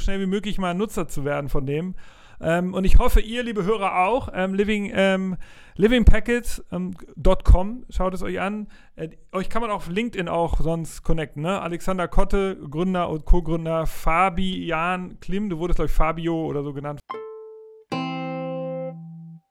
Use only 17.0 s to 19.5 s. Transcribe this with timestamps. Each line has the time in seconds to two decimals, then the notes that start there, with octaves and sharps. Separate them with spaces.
17.11 A4 C6
17.92 E3 C4 E4